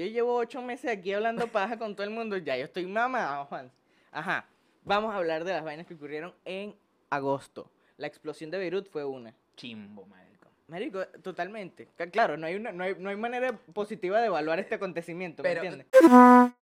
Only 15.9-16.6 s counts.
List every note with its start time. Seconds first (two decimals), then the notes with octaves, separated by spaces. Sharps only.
15.94 C5
16.02 E4
16.10 B3